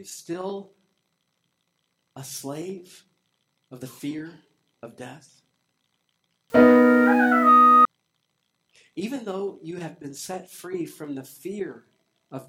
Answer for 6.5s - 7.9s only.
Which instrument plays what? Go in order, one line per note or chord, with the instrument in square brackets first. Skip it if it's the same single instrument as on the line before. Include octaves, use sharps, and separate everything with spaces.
[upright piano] B3 D#4 [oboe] A#4
[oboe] G#5
F#5
E5
D#5